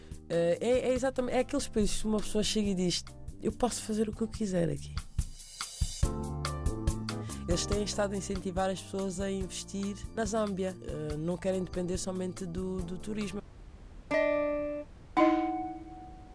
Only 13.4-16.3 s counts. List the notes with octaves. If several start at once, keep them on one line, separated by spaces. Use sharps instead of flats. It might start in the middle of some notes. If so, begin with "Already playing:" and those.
D4 D#5
D#4 E4 D#5 F#5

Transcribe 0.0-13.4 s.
Uh, é, é, exatamente, é aqueles países que uma pessoa chega e diz: Eu posso fazer o que eu quiser aqui. Eles têm estado a incentivar as pessoas a investir na Zâmbia. Uh, não querem depender somente do, do, turismo.